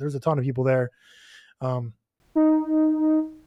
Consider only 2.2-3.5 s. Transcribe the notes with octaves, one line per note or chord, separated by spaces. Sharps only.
D#4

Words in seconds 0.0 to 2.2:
There's a ton of people there. Um,